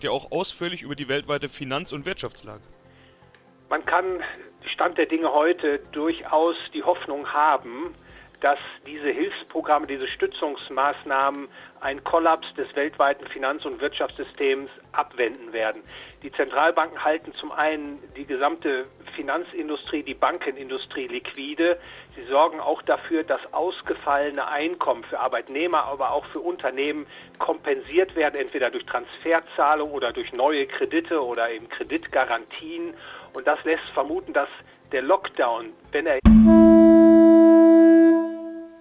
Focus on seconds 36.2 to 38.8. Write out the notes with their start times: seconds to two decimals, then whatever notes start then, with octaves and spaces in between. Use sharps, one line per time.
36.25 A3
36.45 E4